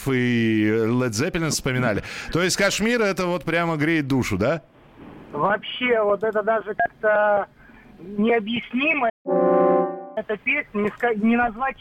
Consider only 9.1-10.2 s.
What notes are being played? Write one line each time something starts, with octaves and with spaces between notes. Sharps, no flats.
F3 F#3 C4 D4